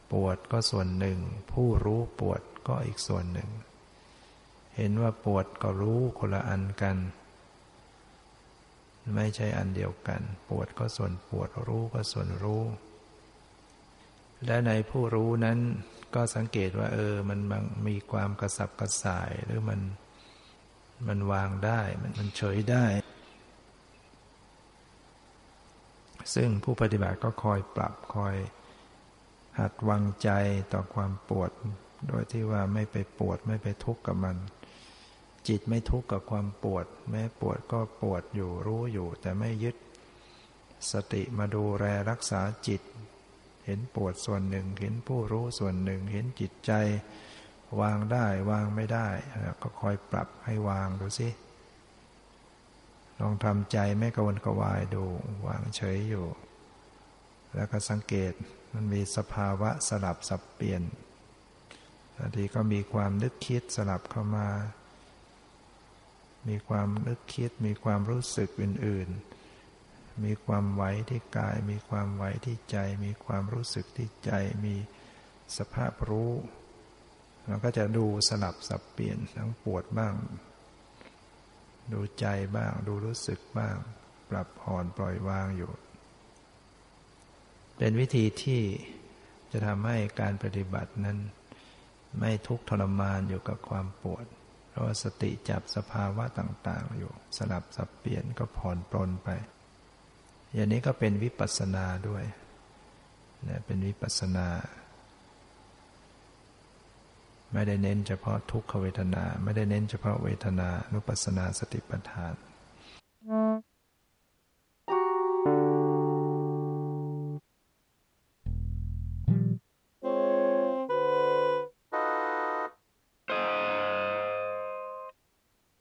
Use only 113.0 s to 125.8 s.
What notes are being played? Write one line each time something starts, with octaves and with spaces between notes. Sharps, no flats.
A3
F#4 G4 A#5
D3
E1
A#2 D#3 F3 G3
G#3 C4 F4 C#5
D3 F#4 B4 C5
D#4 F4 F#4 A4 B4 D#5
C5 D#5